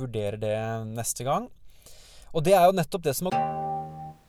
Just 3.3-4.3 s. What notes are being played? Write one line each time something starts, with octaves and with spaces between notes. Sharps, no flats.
D#2 G4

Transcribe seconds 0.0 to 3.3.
vurderer det neste gang. Og det er jo nettopp det som